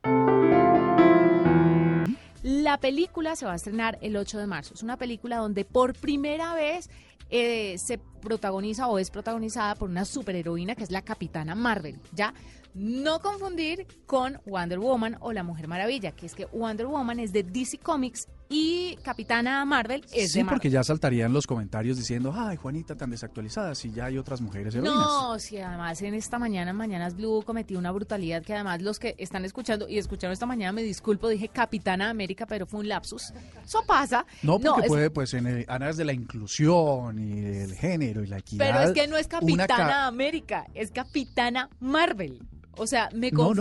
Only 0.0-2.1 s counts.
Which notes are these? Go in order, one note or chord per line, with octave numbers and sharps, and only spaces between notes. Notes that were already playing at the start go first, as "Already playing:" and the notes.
C3 A4
G4
E4
E1 F4
F4
F3 E4
E2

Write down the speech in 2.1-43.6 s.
La película se va a estrenar el 8 de marzo. Es una película donde por primera vez eh, se protagoniza o es protagonizada por una superheroína que es la Capitana Marvel, ¿ya? No confundir con Wonder Woman o la Mujer Maravilla, que es que Wonder Woman es de DC Comics y Capitana Marvel es Sí, de Marvel. porque ya saltarían los comentarios diciendo, ay, Juanita, tan desactualizada, si ya hay otras mujeres heroínas. No, si además en esta mañana, Mañanas Blue, cometí una brutalidad que además los que están escuchando y escucharon esta mañana, me disculpo, dije Capitana América, pero fue un lapsus. Eso pasa. No, porque puede, pues, en el- áreas de la inclusión y del género y la equidad. Pero es que no es Capitana ca- América, es Capitana Marvel. O sea, me No, confundí.